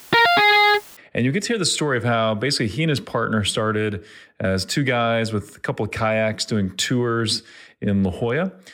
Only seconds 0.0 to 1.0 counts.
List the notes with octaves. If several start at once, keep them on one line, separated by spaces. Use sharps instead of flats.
A#4
F5
G#4